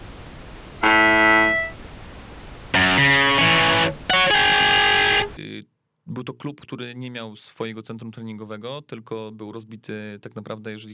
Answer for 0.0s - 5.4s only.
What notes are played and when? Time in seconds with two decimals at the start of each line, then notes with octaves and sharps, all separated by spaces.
0.83 A2 E5
2.75 F#2
2.98 C#3
3.38 E3 C#4
4.10 C#5 F#5
4.31 G#4 G5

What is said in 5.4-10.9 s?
był to klub, który nie miał swojego centrum treningowego, tylko był rozbity tak naprawdę, jeżeli